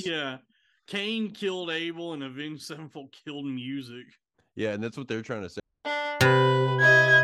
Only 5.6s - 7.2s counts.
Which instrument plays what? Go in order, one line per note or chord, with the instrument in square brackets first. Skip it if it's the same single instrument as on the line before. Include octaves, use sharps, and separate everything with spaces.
[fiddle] D4
[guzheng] C3 [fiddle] B4
[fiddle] E4 D#5 [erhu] G#6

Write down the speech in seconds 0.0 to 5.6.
Yeah, Cain killed Abel, and Avenged Sevenfold killed music. Yeah, and that's what they're trying to say.